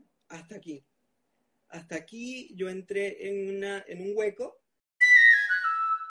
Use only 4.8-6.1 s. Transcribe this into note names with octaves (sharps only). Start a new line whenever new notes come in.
B6
A#6
G#6
F#6
E6